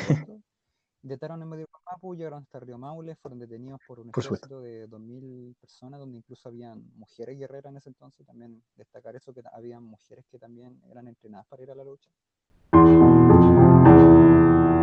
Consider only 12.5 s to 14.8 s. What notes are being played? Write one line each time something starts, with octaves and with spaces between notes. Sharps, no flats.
E2 C6
B2
F2
C3
F3
E2